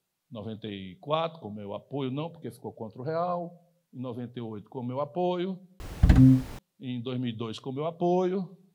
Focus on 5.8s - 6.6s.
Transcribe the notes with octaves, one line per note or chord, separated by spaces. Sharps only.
D3
D#3
C3